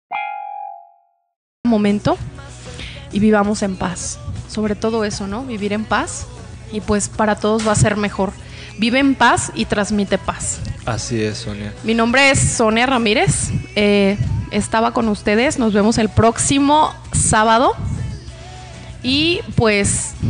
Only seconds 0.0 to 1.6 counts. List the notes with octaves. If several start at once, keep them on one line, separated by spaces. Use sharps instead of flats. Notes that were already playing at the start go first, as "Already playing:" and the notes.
F5 G5 G#5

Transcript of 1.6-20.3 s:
momento y vivamos en paz. Sobre todo eso, ¿no? Vivir en paz y pues para todos va a ser mejor. Vive en paz y transmite paz. Así es, Sonia. Mi nombre es Sonia Ramírez. eh, estaba con ustedes. Nos vemos el próximo sábado. Y pues